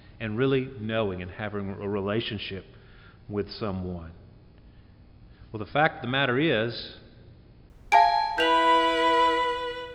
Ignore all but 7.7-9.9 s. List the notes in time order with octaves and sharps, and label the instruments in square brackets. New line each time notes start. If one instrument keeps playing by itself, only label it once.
[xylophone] F5 A5 D7 [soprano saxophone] G#5
[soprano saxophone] E4 [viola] B4 [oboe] B5 [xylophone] G6 F7